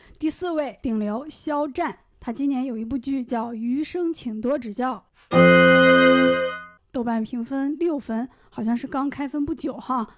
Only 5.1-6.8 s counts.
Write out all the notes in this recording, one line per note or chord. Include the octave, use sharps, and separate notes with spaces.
F2 C4 C5 D#5 C6 F#6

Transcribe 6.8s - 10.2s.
豆瓣评分六分，好像是刚开分不久哈。